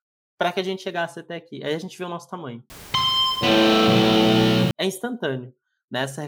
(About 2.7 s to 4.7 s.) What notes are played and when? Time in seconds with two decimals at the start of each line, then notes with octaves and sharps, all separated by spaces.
2.95 C6
3.43 A2 B3 A4
3.89 B2 F#3